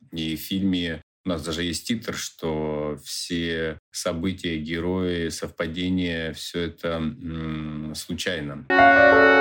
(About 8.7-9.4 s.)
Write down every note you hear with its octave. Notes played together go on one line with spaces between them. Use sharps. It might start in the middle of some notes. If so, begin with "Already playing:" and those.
Already playing: F#3 C#4 F#4
F5
D5
A4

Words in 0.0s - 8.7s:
И в фильме у нас даже есть титр, что все события, герои, совпадения, все это м- случайно.